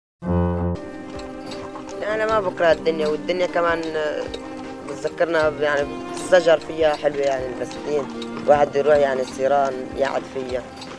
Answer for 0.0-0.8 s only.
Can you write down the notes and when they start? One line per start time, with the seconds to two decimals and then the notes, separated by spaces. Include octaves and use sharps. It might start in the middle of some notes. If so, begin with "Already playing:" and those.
0.23 F2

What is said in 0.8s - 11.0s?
أنا ما بكره الدنيا والدنيا كمان بتذكرنا يعني الزجر فيها حلوة يعني البساتين واحد يروح يعني السيران يقعد فيها.